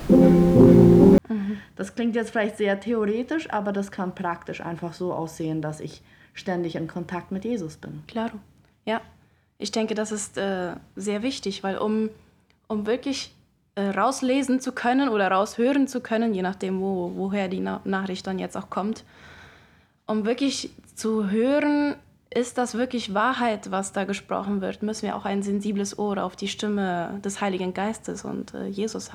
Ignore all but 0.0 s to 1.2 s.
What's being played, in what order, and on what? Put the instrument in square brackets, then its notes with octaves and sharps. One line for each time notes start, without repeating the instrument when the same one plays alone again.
[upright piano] F3 G#3 C4
A#2 F3 C4 G4
G3 C#4